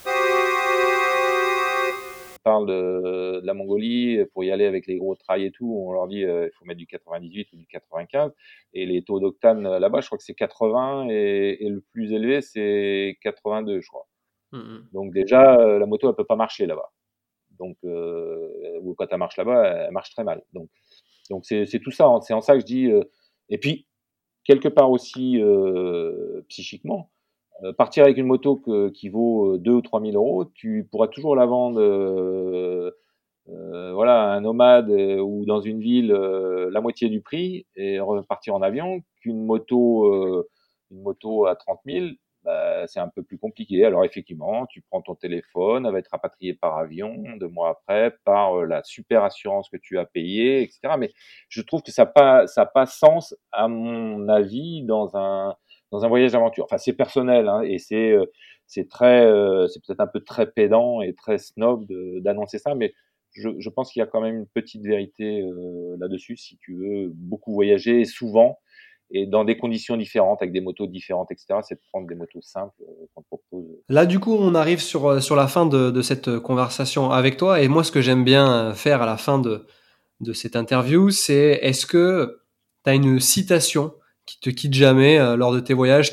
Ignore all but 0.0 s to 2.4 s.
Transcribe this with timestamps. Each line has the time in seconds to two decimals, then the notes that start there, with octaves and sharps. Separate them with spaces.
0.06 F#4 G4 C5 D#6